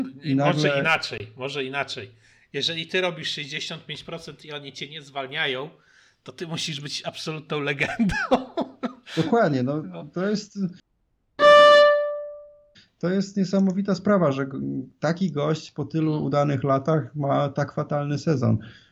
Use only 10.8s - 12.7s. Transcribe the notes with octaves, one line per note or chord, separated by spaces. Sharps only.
D5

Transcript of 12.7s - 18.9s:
to jest niesamowita sprawa, że taki gość po tylu udanych latach ma tak fatalny sezon.